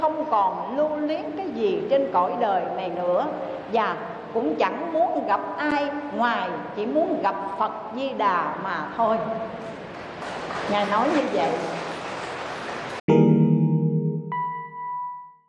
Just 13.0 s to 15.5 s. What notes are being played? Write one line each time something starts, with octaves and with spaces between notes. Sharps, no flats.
D#3 E3 G3 A#3 G#4 A#4
B5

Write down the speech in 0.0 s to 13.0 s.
không còn lưu luyến cái gì trên cõi đời này nữa. Và cũng chẳng muốn gặp ai ngoài, chỉ muốn gặp Phật Di Đà mà thôi. Ngài nói như vậy.